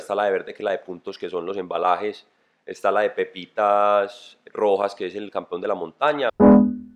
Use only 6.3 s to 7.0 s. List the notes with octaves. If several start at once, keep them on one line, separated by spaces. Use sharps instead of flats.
G#3 B3 D4